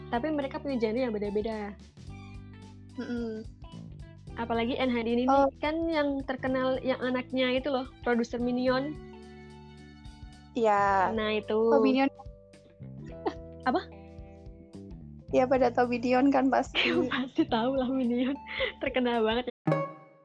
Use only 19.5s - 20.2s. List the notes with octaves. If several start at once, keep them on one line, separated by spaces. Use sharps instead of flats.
D#3 C#5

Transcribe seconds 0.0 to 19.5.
tapi mereka punya genre yang beda-beda. Mm-mm. Apalagi N Hadini ini Oh. kan yang terkenal yang anaknya itu loh, produser Minion. Iya. Nah, itu. Oh, Minion. Apa? Ya pada tahu Minion kan pasti. Pasti tahu lah Minion. Terkenal banget